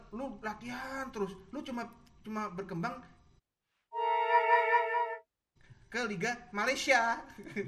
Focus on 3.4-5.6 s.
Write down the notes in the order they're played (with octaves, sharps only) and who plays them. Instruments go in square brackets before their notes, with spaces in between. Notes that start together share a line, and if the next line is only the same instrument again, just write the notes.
[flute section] A4 A#4 E5 A#5